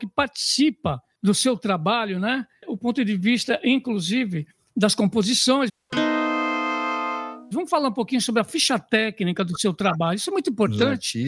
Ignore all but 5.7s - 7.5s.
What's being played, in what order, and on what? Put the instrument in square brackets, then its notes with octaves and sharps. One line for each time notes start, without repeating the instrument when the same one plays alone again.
[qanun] B3 D#4 [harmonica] A4 C5 [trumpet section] E5 F5 D#6